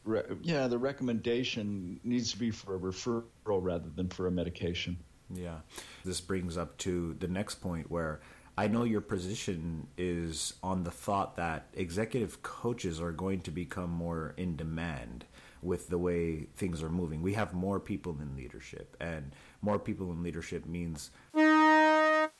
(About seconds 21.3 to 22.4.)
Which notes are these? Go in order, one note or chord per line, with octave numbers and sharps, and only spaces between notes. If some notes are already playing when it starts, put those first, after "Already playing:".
D#4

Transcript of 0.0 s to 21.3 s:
yeah, the recommendation needs to be for a referral rather than for a medication. Yeah. This brings up to the next point where I know your position is on the thought that executive coaches are going to become more in demand with the way things are moving. We have more people in leadership, and more people in leadership means